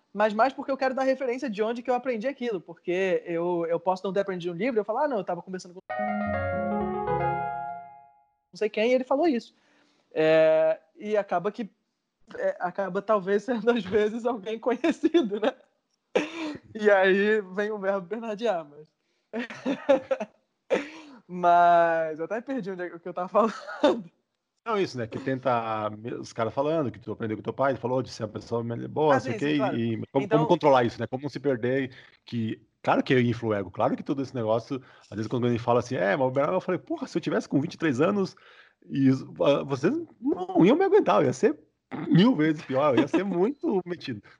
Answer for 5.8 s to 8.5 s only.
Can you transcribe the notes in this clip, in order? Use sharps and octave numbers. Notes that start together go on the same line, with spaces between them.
D#5 F#5
G#3
F5
D#5
F#2
C#5 F5
F3 G#3
G#4
C#2 F#4
G#4
C#3 F3 G#4 B4
F5 G#5